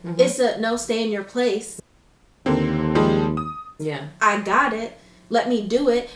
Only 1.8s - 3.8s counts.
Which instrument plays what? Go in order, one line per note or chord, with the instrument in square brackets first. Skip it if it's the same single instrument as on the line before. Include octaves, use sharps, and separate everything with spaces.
[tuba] D#2 [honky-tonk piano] D3 A#3 C4
[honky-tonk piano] F3 G3 G#3
D#6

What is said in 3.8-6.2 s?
Yeah. I got it. Let me do it.